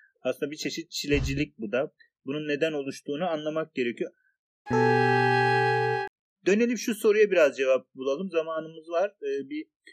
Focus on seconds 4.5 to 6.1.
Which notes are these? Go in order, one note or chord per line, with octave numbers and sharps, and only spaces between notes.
B2 G4 A4 G#5